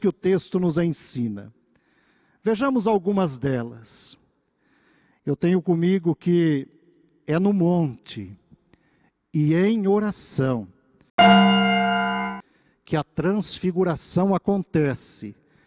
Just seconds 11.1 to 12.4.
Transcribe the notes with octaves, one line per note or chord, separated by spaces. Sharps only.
C2 F5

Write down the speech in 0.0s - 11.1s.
que o texto nos ensina. Vejamos algumas delas. Eu tenho comigo que é no monte e em oração